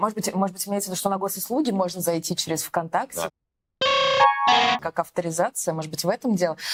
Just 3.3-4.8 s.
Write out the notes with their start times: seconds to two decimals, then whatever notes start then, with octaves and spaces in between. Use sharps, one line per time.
3.82 C5 C#5
4.20 G#5 A#5 C#6
4.48 A#3 B3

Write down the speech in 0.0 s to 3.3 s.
Может быть, может быть, имеется в виду, что на госуслуги можно зайти через ВКонтакте, Да.